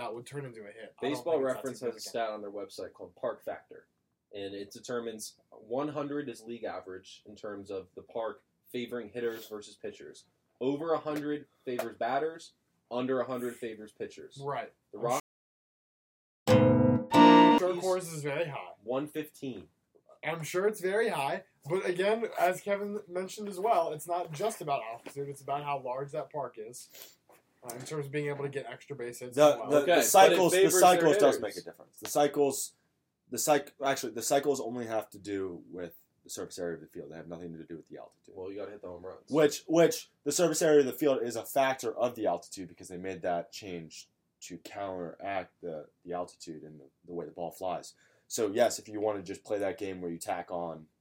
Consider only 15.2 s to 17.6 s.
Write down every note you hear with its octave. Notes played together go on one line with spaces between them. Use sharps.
D2 G#2 B2
F3 A#3 D4 E4 A#5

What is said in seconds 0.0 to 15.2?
out would turn into a hit. Baseball think it's that Reference has a stat on their website called Park Factor, and it determines 100 is league average in terms of the park favoring hitters versus pitchers. Over 100 favors batters, under 100 favors pitchers. Right. The I'm